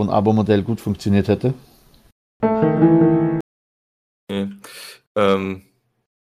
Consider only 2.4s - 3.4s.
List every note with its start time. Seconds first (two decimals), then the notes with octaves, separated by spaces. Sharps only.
2.43 A3
2.62 D#3
2.77 D#3
2.82 E3
3.01 D#3